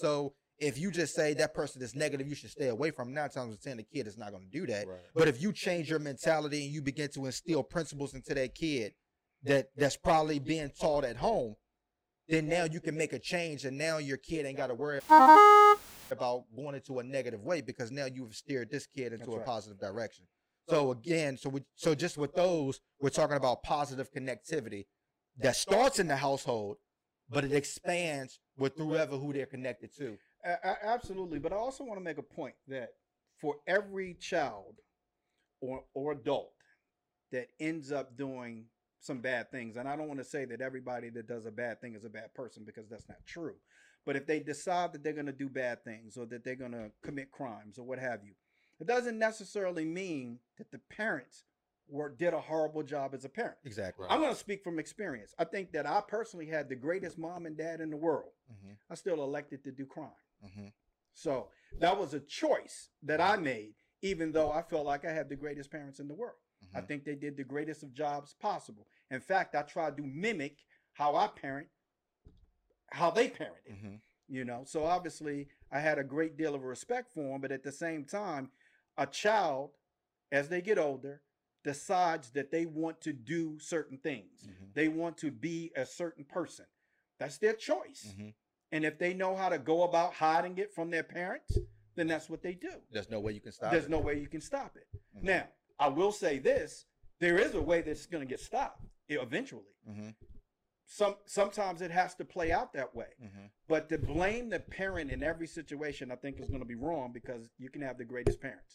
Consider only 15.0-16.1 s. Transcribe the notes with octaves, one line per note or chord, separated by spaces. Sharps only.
D#4
C4
D#4
G#4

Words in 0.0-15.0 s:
So if you just say that person is negative, you should stay away from. 'em. Nine times out of ten, the kid is not going to do that. Right. But if you change your mentality and you begin to instill principles into that kid that that's probably being taught at home, then now you can make a change, and now your kid ain't got to worry